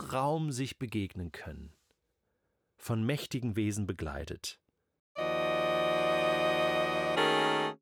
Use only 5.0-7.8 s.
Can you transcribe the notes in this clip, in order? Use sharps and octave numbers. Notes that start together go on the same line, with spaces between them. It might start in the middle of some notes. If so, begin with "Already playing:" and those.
D#2 F3 F#4 D5 D#5
D#3 A3 A#3 C#4 F#4 G#4